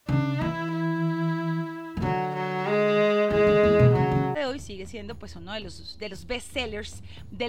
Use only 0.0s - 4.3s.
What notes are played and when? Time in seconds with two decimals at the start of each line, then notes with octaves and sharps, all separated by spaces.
0.08 C#3 D4
0.40 E3 E4
0.73 E4
1.97 E3
2.02 D3 F#3
2.35 F#3
2.66 G#3
3.30 E3 G#3
3.47 D3
3.63 E2
3.79 B2
3.94 C#3 F#3
4.11 C#3